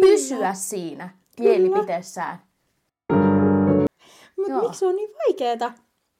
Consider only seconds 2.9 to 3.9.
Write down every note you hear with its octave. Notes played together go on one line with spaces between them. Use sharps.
G2 D3 F#3 G#4 A#4
G#4 A#4
D3 F#3 A3 B4 C#5